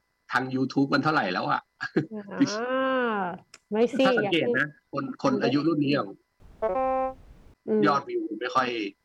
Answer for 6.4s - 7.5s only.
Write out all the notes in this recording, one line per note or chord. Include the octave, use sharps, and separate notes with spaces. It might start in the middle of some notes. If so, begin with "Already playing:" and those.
A3
F#3
C4